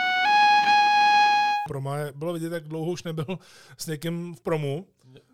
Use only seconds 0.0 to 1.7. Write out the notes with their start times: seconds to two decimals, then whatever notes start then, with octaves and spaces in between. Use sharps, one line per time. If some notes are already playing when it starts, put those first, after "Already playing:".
Already playing: F#5
0.25 G#5
0.65 G#5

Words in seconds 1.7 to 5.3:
proma. Bylo vidět, jak dlouho už nebyl s někým v promu.